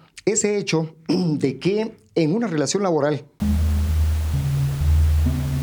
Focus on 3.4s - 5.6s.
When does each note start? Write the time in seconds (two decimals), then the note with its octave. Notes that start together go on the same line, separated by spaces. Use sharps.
3.42 D#2 G#3
3.88 D#2
4.33 C#3
4.80 D#2
5.26 C#3 B3